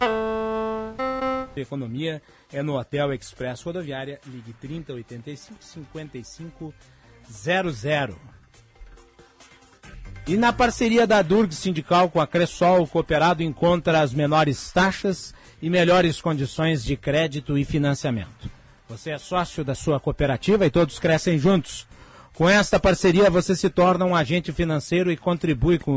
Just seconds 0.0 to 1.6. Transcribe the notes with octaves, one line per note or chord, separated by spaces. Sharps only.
B3
A3
C4
C4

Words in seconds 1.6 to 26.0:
e economia é no Hotel Express Rodoviária. Ligue 30 85 55 00. E na parceria da Durg Sindical com a Cressol, o cooperado encontra as menores taxas e melhores condições de crédito e financiamento. Você é sócio da sua cooperativa e todos crescem juntos. Com esta parceria, você se torna um agente financeiro e contribui com